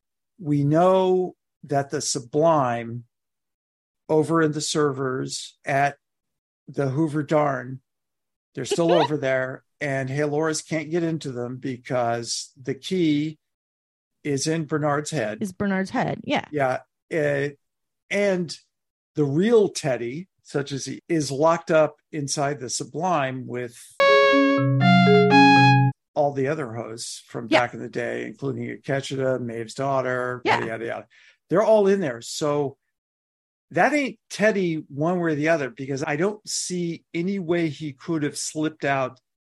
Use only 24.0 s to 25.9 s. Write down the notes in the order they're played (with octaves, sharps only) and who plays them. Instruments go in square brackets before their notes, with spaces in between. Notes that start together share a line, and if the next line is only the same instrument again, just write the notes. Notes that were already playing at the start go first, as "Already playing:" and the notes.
Already playing: [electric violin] C#5
[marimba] G#4
C#4
C3
[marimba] F#3 [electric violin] F5
[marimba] G#4
[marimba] C#4 [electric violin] G#5
[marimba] C3